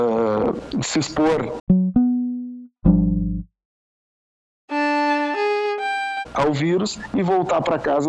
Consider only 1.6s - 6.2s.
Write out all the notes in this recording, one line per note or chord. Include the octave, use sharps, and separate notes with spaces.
F#3
B3
G#1 F3 G3 D4
D4 A5
G#4
G5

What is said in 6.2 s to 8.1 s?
ao vírus e voltar para casa